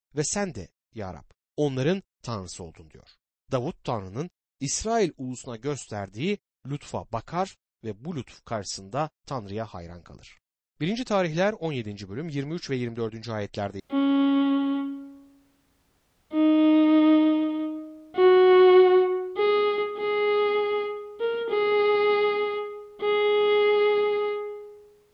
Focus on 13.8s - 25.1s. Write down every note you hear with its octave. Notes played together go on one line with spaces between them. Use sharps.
C#4
D#4
F#4
G#4
G#4
A#4
G#4
G#4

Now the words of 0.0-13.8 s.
ve sen de ya Rab onların tanrısı oldun diyor. Davut Tanrı'nın İsrail ulusuna gösterdiği lütfa bakar ve bu lütuf karşısında Tanrı'ya hayran kalır. 1. tarihler 17. bölüm 23 ve 24. ayetlerde